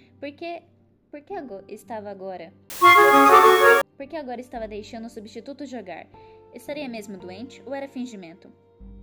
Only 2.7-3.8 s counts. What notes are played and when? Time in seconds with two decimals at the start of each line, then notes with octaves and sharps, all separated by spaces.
2.81 F4 C#6
2.97 G#4 C#5
3.12 C#4 D#6
3.23 D#6
3.28 F#4 A4 D6
3.43 F#4 C#6
3.59 A#4 C#5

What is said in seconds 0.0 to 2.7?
Por que, por que agora, estava agora?